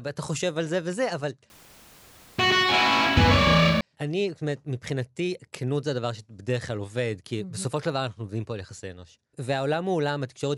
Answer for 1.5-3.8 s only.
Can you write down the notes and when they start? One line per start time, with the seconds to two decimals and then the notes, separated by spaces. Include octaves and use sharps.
2.39 F#4
2.52 F#4
2.69 C#4 E4
3.17 C#2 F#2 B3 B4 G#5
3.30 C#5 D5
3.47 E3 A3